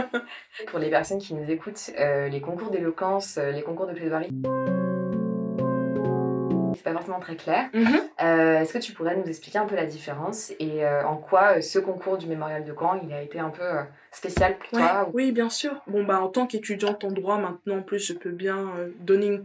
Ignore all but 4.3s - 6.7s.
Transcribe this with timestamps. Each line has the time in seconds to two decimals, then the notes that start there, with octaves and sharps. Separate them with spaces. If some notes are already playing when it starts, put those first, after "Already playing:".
Already playing: C3
4.44 C5
4.67 F#3 C#5
5.13 A3
5.58 C3 C5
5.96 G#4
6.05 C3 F#4
6.50 F#3 E4